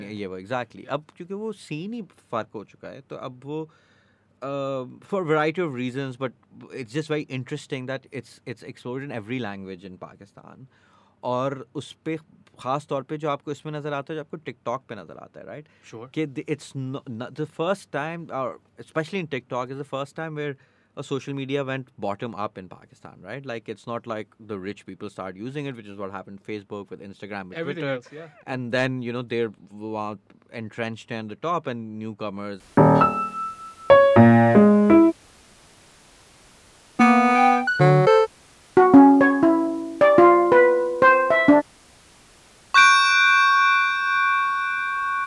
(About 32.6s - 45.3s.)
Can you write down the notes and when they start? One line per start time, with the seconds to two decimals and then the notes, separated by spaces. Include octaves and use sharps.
32.77 D#1
33.01 E6
33.90 C#5
34.16 A#2
34.55 G#3
34.90 E4
36.99 A#3 B3
37.35 G5
37.67 F#6
37.80 D3 F#3
38.06 A4 C5
38.77 F#4
38.94 C#4
39.21 C#5
39.43 E4
40.01 D5
40.18 F4
40.52 B4
41.02 C5
41.30 E5
41.48 D4
42.74 C#6 F#6 G6 D7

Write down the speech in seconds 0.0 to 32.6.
ये वो exactly exactly. अब क्योंकि वो scene ही फ़र्क हो चुका है तो अब वो for variety of reason but it's just very interesting that it's it's explored in every language in Pakistan और उस पर ख़ास तौर पे जो आपको इसमें नज़र आता है जो आपको टिकटॉक पे नज़र आता है राइट कि इट्स द फ़र्स्ट टाइम और specially in TikTok is the first time where first time where a social media went bottom up in pakistan right like it's not like the rich people start using it which is what happened facebook with instagram with everything twitter else yeah and then you know they're w- entrenched in the top and newcomers